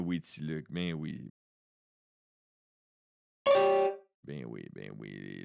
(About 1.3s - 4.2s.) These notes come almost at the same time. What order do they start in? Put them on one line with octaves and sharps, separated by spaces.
C#5 D5 G4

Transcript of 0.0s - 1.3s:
oui, Tiluc, ben oui,